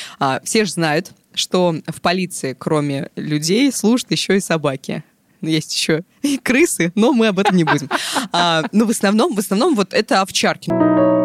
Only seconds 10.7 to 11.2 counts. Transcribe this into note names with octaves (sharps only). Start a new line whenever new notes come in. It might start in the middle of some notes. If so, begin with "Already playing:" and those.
Already playing: B2 F#3 E4
D#4
C#5